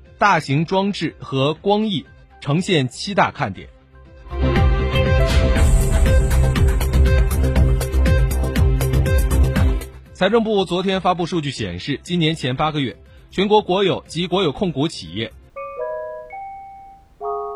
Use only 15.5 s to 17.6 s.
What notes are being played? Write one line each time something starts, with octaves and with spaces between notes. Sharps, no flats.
C#5 D6 C#7 D#7
B4 C5 D#5 B5 G#6
G5 C#7
G#4 F5 G5 A#5 C#6 D#6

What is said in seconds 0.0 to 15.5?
大型装置和光艺。呈现七大看点。财政部昨天发布数据显示，今年前八个月，全国国有及国有控股企业